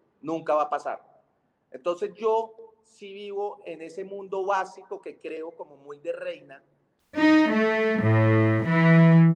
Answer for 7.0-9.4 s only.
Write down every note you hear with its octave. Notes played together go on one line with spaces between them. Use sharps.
D#4
A3
A2
E3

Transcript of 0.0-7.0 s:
Nunca va a pasar. Entonces yo sí vivo en ese mundo básico que creo como muy de reina,